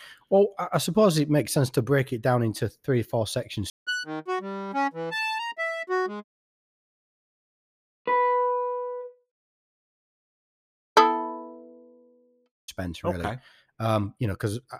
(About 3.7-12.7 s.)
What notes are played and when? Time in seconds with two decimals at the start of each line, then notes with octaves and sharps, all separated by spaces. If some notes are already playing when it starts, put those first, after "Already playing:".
3.88 F#6
4.05 D#3
4.28 F#4
4.41 G3
4.74 C#4
4.93 E3
5.11 A5
5.39 A#5
5.58 E5
5.89 F#4
6.07 G#3
8.07 B4
10.97 B3 E4 A4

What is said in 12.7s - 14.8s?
Spence. Really, Okay. Um, you know, because